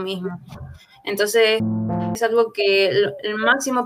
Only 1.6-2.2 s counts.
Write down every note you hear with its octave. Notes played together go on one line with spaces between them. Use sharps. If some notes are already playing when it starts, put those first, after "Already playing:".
Already playing: A2 F3
F3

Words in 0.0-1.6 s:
mismo. Entonces